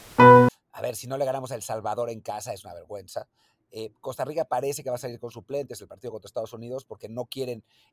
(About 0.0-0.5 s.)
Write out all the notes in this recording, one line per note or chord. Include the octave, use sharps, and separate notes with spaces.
B2 B4